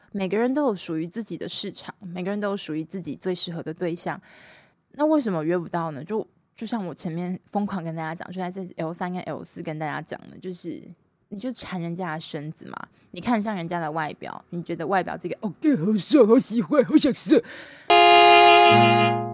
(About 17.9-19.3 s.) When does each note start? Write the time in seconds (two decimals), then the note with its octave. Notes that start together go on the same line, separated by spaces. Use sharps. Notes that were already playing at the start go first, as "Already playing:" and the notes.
Already playing: F4 G#4
18.68 A#2 G#3